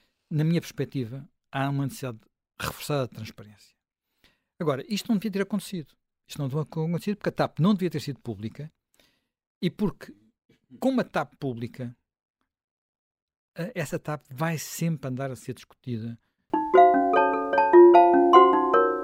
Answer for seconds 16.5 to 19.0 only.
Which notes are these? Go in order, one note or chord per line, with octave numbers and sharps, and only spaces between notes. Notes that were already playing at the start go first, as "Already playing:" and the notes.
D#4
F#4 C5 F5
C#4
A4 C#5 A5
A4
C#5 A5
F4
C5 F5 A5
C#4
F#4 C5 F#5 C6
D#4
A#4 C#5